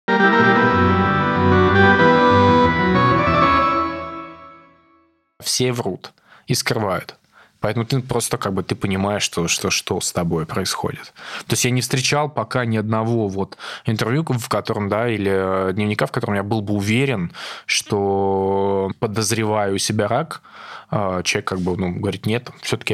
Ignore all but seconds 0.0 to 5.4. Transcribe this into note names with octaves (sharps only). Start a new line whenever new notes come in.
G3 A#3 A#4
G3 G4
E4
A#3 A#4
A#2 G3 G4
B3 E4
F#2
G3
D3
B3
F#2
D4 F#4
G2
G3 G4
B3
E3 B3 B4
D4
G2
E2
E2
F#3
B2 C#4 C#5
E2
D5
E2 E5
D4 D5
C#4 E4 C#5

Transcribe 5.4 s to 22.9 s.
все врут и скрывают. Поэтому ты просто как бы ты понимаешь, что, что, что с тобой происходит. То есть я не встречал пока ни одного вот интервью, в котором, да, или дневника, в котором я был бы уверен, что подозреваю у себя рак, а, человек как бы ну, говорит, нет, все-таки